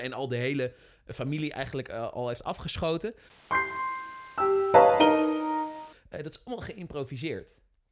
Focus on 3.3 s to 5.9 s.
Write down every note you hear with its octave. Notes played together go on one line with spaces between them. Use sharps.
C6 G6 C7
G4 E6
B4 C#5 D#5 F5 A5 A#5
D#4 A#4 A#5 D#7 G7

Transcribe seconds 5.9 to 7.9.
Dat is allemaal geïmproviseerd.